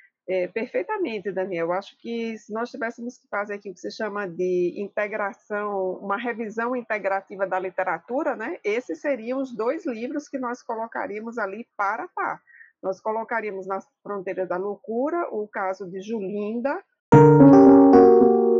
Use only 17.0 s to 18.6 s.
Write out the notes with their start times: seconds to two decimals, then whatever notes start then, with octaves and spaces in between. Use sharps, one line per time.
17.12 D3 A#4
17.40 C#4
17.53 G4
17.66 C#4
17.93 A#3 F#4
18.21 A#3